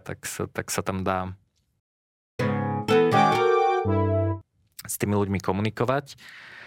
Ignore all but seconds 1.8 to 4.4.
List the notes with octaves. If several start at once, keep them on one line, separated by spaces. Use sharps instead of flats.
G#2 C#3 B3
E3 B3 A4
D#3 G#3 C#4 F#4 G5 D6
A4 A#4
G2 E4